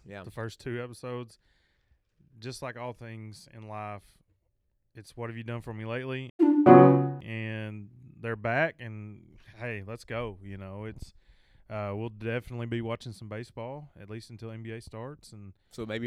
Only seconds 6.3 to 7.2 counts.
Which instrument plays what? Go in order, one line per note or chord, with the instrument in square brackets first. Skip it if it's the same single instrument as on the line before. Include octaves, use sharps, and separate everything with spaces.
[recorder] F4
D4
[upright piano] C#3 F#3 B3 F#4 [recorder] F4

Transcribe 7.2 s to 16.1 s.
And they're back, and hey, let's go. You know, it's uh, we'll definitely be watching some baseball at least until NBA starts, and so maybe